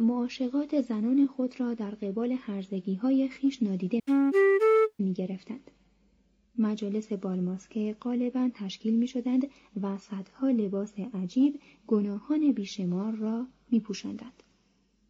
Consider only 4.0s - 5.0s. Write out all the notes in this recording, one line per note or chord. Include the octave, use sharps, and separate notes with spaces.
C#4
G4
A4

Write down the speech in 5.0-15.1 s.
می گرفتند. مجالس بالماسکه غالبا تشکیل می شدند و صدها لباس عجیب گناهان بیشمار را می پوشندند.